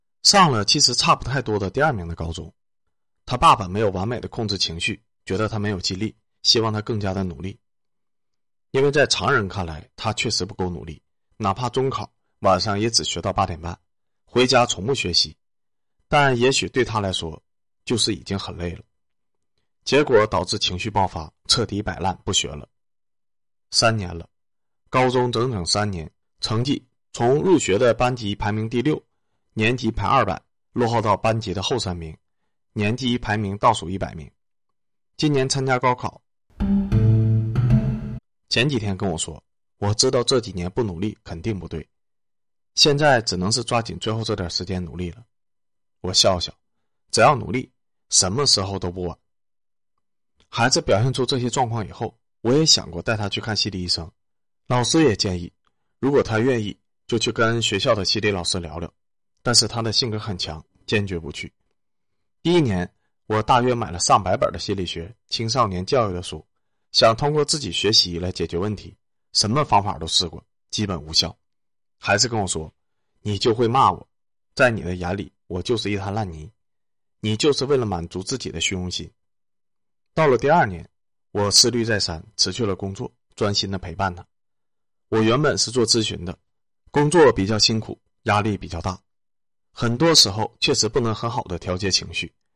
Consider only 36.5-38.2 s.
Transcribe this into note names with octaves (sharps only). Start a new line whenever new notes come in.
G3
A2
B2
A3